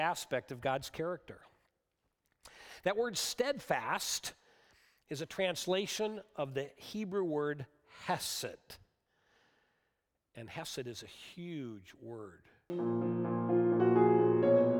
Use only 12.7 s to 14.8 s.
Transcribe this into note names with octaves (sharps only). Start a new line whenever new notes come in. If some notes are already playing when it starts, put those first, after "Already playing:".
Already playing: F3
A#2
F3
A#2
F3 F4
A#2
F#4
F3 G#4
A#2
B2 C#5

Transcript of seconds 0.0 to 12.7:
aspect of God's character. That word steadfast is a translation of the Hebrew word hesed. And hesed is a huge word